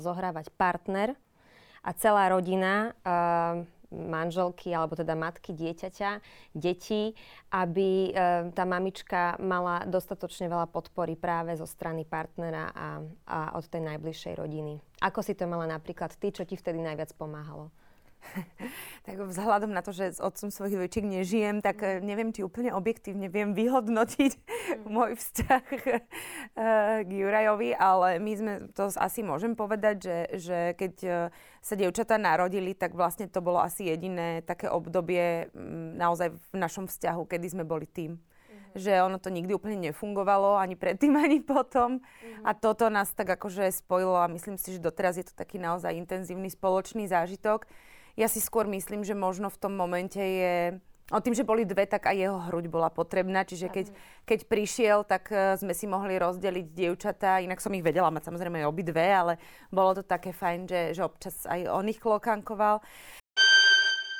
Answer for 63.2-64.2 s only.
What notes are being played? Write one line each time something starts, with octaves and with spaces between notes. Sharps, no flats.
G6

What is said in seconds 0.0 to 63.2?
zohrávať partner a celá rodina, uh, manželky alebo teda matky dieťaťa, detí, aby e, tá mamička mala dostatočne veľa podpory práve zo strany partnera a, a od tej najbližšej rodiny. Ako si to mala napríklad ty, čo ti vtedy najviac pomáhalo? tak vzhľadom na to, že s otcom svojich dvojčiek nežijem, tak mm. neviem, či úplne objektívne viem vyhodnotiť mm. môj vzťah uh, k Jurajovi, ale my sme, to asi môžem povedať, že, že keď uh, sa dievčatá narodili, tak vlastne to bolo asi jediné také obdobie um, naozaj v našom vzťahu, kedy sme boli tým mm. že ono to nikdy úplne nefungovalo, ani predtým, ani potom. Mm-hmm. A toto nás tak akože spojilo a myslím si, že doteraz je to taký naozaj intenzívny spoločný zážitok. Ja si skôr myslím, že možno v tom momente je... O tým, že boli dve, tak aj jeho hruď bola potrebná. Čiže keď, keď prišiel, tak uh, sme si mohli rozdeliť dievčatá. Inak som ich vedela mať samozrejme obidve, ale bolo to také fajn, že, že občas aj on ich klokankoval.